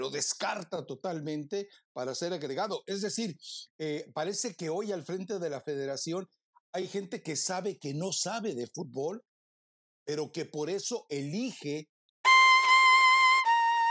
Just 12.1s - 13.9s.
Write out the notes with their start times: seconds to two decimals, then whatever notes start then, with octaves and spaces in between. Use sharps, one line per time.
12.25 C6
12.66 C6
13.46 A#5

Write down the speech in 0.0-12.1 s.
lo descarta totalmente para ser agregado. Es decir, eh, parece que hoy al frente de la federación hay gente que sabe que no sabe de fútbol, pero que por eso elige